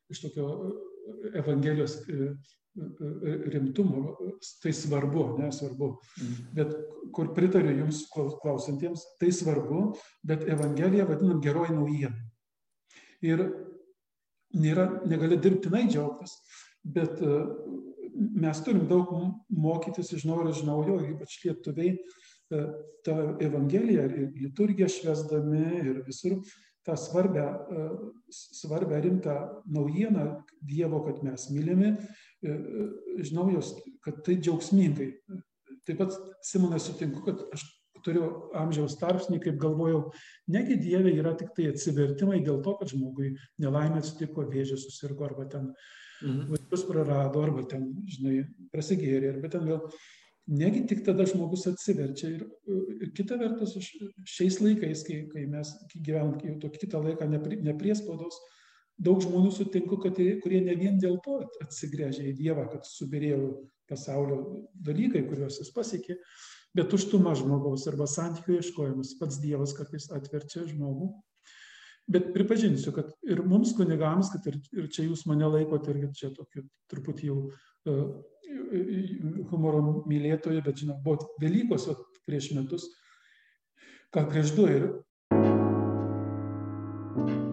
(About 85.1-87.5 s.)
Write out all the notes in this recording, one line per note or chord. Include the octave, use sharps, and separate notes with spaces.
G#2 E3 A3 C#4 F#4
B2 A3 D4